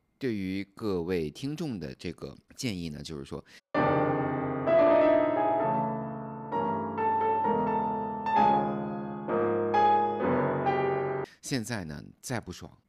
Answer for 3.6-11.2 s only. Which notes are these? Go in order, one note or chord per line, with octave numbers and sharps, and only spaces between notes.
F#1 F2 C3 D#3 D4 D5
A#1 A#2 F3 E4 E5
D4 D5
D#4 D#5
E4 E5
G#4 G#5
C#2 C#3 E3 A3 A4 A5
G2 E3 A3 C#4 A#4 A#5
A4 A5
A4 A5
E2 C#3 E3 G#3 C#4 A#4 A#5
A4 A5
A5
D#2 C#3 F3 G#3 G#4 G#5
G#2 F3 A#3
G#4 G#5
F#1 F#2 D3 F#3 B3
G4 G5